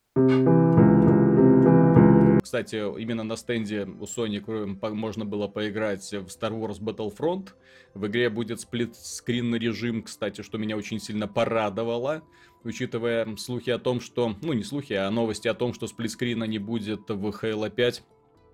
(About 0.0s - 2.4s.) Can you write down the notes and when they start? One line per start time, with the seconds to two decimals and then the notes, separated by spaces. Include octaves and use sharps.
0.16 C3
0.46 E3
0.77 C#2
1.07 C#2
1.37 C3
1.66 E3
1.96 C#2